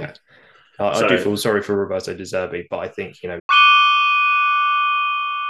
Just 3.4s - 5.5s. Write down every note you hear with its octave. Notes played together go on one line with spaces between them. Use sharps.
C#6 D6 F#6 C#7 D#7 G7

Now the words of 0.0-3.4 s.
Yeah. I, so, I do feel sorry for Roberto De Zerbi, but I think you know